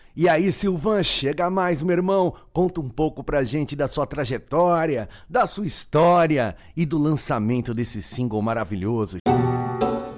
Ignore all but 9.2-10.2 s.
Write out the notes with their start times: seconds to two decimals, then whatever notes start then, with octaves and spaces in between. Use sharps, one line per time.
9.26 E2 B2 G4 F#5 A5
9.81 B3 C#4 A4